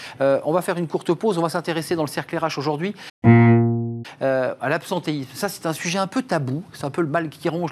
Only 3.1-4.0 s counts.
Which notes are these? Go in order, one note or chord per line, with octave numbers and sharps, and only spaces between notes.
A#2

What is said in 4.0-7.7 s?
à l'absentéisme. Ça, c'est c'est un sujet un peu tabou, c'est un peu le mal qui ronge